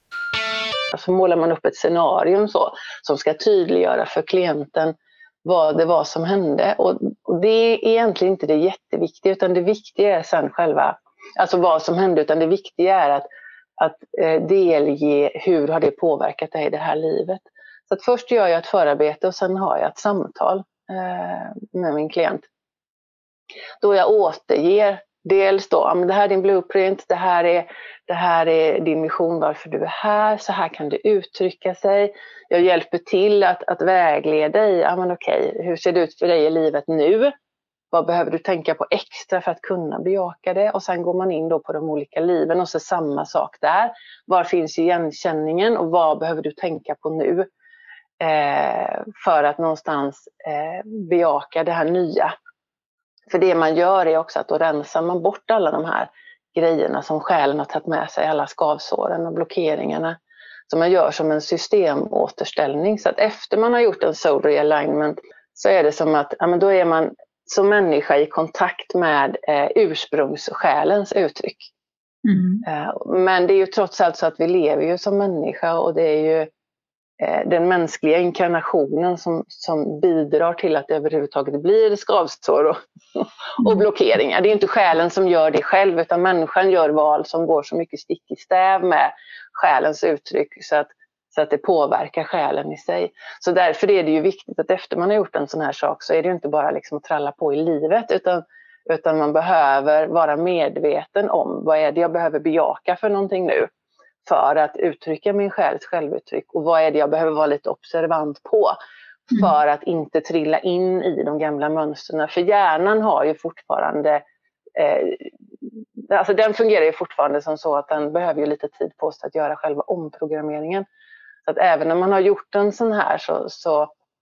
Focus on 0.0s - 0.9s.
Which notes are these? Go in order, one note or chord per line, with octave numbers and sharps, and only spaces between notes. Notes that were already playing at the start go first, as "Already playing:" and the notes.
F6
A3
C5 D5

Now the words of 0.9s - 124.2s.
Och så målar man upp ett scenarium så, som ska tydliggöra för klienten vad det var som hände. Och, och det är egentligen inte det jätteviktiga utan det viktiga är sen själva, alltså vad som hände, utan det viktiga är att att eh, delge hur har det påverkat dig i det här livet. Så att först gör jag ett förarbete och sen har jag ett samtal eh, med min klient. Då jag återger dels då, det här är din blueprint, det här är, det här är din mission, varför du är här, så här kan du uttrycka sig. Jag hjälper till att, att vägleda i, ja men okej, hur ser det ut för dig i livet nu? Vad behöver du tänka på extra för att kunna bejaka det? Och sen går man in då på de olika liven och så samma sak där. Var finns igenkänningen och vad behöver du tänka på nu? Eh, för att någonstans eh, bejaka det här nya. För det man gör är också att då rensar man bort alla de här grejerna som själen har tagit med sig, alla skavsåren och blockeringarna. Så man gör som en systemåterställning. Så att efter man har gjort en soul realignment så är det som att ja, men då är man som människa i kontakt med eh, ursprungssjälens uttryck. Mm. Eh, men det är ju trots allt så att vi lever ju som människa och det är ju eh, den mänskliga inkarnationen som, som bidrar till att det överhuvudtaget blir skavsår och, och mm. blockeringar. Det är inte själen som gör det själv utan människan gör val som går så mycket stick i stäv med själens uttryck så att så att det påverkar själen i sig. Så därför är det ju viktigt att efter man har gjort en sån här sak så är det ju inte bara liksom att tralla på i livet utan, utan man behöver vara medveten om vad är det jag behöver bejaka för någonting nu för att uttrycka min själs självuttryck och vad är det jag behöver vara lite observant på mm. för att inte trilla in i de gamla mönstren. För hjärnan har ju fortfarande eh, Alltså den fungerar ju fortfarande som så att den behöver ju lite tid på sig att göra själva omprogrammeringen. Så att även när man har gjort en sån här så, så,